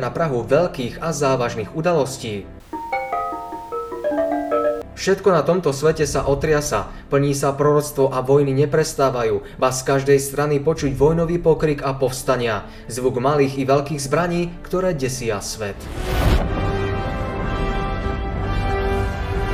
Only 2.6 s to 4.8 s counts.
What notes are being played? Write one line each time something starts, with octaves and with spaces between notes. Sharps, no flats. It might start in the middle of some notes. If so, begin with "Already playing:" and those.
E4
C5 G5
A4 F5
E4
E4
A#4
F4
D5
D4
E5
D4 F5
A#4 D5
D5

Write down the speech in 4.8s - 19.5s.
Všetko na tomto svete sa otriasa, plní sa proroctvo a vojny neprestávajú, ba z každej strany počuť vojnový pokrik a povstania, zvuk malých i veľkých zbraní, ktoré desia svet.